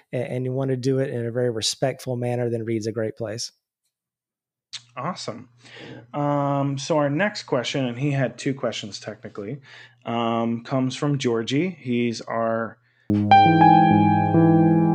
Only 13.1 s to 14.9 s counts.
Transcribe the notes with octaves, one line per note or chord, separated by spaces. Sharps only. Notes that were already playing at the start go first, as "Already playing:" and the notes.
Already playing: G#2
G5
E3
G#5
G#2
E3